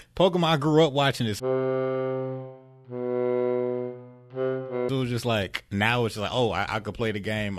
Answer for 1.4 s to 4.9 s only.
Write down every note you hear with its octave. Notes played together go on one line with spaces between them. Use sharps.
C3
B2
C3
B2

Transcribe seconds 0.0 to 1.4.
Pokemon, I grew up watching this.